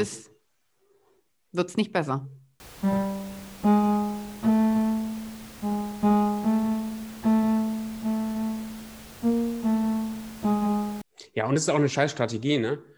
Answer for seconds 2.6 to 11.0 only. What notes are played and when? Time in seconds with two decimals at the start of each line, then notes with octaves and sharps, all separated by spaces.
2.83 G3
3.63 G#3
4.43 A3
5.63 G#3
6.03 G#3
6.43 A3
7.23 A3
8.03 A3
9.23 A#3
9.63 A3
10.43 G#3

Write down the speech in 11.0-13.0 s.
Ja, und es ist auch eine scheiß Strategie, ne?